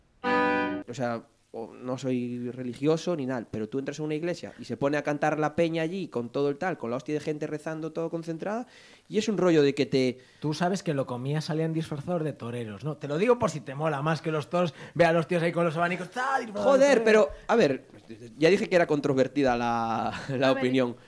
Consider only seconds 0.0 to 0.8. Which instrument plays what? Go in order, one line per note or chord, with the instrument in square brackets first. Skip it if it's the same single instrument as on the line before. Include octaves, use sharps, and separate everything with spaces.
[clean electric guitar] G2 B2 F#3 [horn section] B3 [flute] G5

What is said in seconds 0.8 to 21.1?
O sea, o- no soy religioso ni nada, pero tú entras en una iglesia y se pone a cantar la peña allí con todo el tal, con la hostia de gente rezando, todo concentrada. Y es un rollo de que te. Tú sabes que lo comías salían disfrazados de toreros, ¿no? Te lo digo por si te mola más que los toros. Ve a los tíos ahí con los abanicos. Joder, pero. A ver, ya dije que era controvertida la, la A ver, opinión.